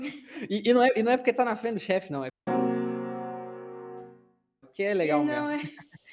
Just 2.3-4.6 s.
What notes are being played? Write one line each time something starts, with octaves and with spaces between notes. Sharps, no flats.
C3 F#3 A#3 C4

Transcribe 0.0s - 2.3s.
e, e, não é, e não é porque tá na frente do chefe, não, é